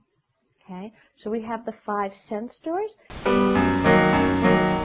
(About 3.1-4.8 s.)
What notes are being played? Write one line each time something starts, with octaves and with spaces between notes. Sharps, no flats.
G3 B3
F#2
D#3 F#3 A#3
F#2
D#3 F#3 A#3